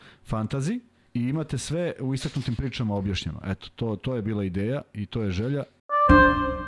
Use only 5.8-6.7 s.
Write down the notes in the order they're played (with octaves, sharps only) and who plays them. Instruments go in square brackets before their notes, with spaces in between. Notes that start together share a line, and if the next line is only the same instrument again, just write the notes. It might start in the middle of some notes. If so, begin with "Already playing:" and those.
[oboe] D5
[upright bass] D4 [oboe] C5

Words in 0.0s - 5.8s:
Fantasy i imate sve u istaknutim pričama objašnjeno. Eto, to, to je bila ideja i to je želja,